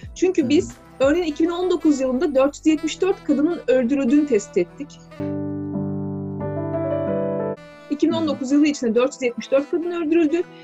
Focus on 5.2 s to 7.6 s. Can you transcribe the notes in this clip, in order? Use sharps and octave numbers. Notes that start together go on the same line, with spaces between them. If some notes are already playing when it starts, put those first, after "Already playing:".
Already playing: G2 D3 G3 D4
G2 D3 G3
G2 D3 G3 D4
E4
E4
C#5
D5
G2 D3 G3 B4
A4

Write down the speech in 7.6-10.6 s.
2019 yılı içinde 474 kadın öldürüldü